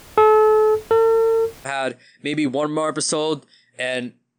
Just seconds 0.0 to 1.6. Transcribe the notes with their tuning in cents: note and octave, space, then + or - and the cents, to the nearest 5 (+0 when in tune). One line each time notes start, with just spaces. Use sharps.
A4 -35
A4 +45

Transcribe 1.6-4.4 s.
had maybe one more episode and